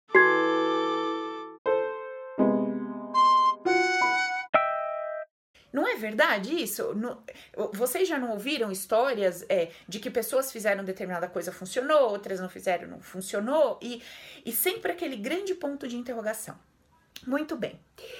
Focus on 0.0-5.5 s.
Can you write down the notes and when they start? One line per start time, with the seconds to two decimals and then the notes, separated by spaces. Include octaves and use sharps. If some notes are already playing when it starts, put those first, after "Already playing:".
0.15 E3 F#4 A4 D6 G#6 C7
1.66 A4 C5
2.38 C3 G#3 B3
3.14 C6
3.65 F4 F#4 F#5
4.01 B5
4.54 D#5 E5 G5 E6